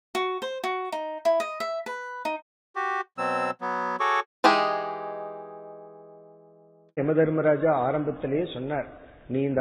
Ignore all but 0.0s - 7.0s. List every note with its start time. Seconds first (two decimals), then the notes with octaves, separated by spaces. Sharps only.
0.15 F#4
0.42 C5
0.64 F#4
0.92 D#4
1.25 E4
1.40 D#5
1.60 E5
1.86 B4
2.25 D#4
2.76 F#4 G4
3.18 B2 F#3 C4 E6
3.61 F#3 B3
4.00 F#4 G#4 A4 C#5 C#6 D6
4.44 E3 G#3 D#4 G4 G#4